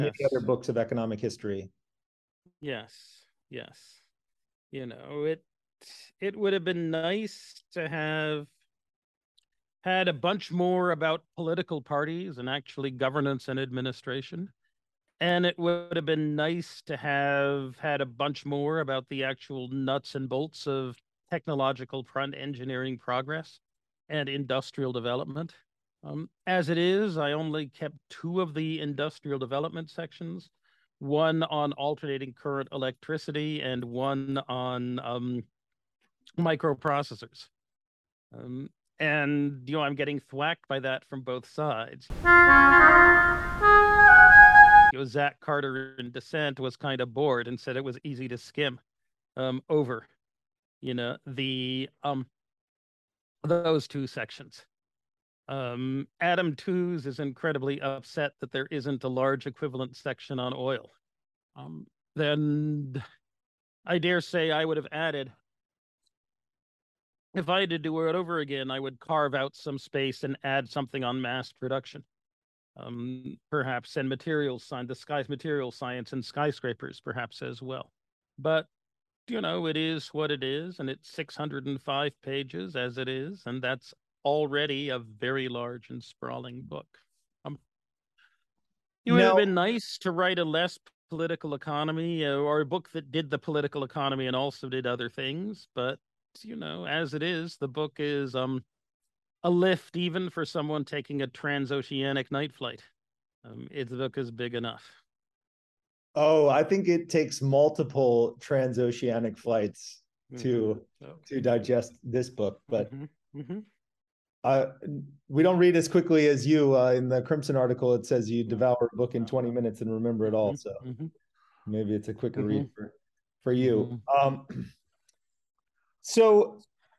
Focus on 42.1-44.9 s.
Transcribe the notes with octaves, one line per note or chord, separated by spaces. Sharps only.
F4
C#4
F4
D#4
F4
G#4
G#5
F#5
G#5
G#5
G#5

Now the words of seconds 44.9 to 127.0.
You know, Zach Carter in dissent was kind of bored and said it was easy to skim um, over, you know, the um those two sections. Um, Adam Tooze is incredibly upset that there isn't a large equivalent section on oil. Um, then I dare say I would have added if I had to do it over again, I would carve out some space and add something on mass production. Um, perhaps and materials science, the sky's material science and skyscrapers, perhaps as well. But you know, it is what it is, and it's 605 pages as it is, and that's already a very large and sprawling book. Um, it would now, have been nice to write a less political economy uh, or a book that did the political economy and also did other things, but you know, as it is, the book is um a lift even for someone taking a transoceanic night flight. Um, its the book is big enough. Oh, I think it takes multiple transoceanic flights mm-hmm. to okay. to digest this book, but mm-hmm. Mm-hmm. Uh, we don't read as quickly as you. Uh, in the Crimson article, it says you devour a book in 20 minutes and remember it all. Mm-hmm. So mm-hmm. maybe it's a quicker read mm-hmm. for for you. Um, so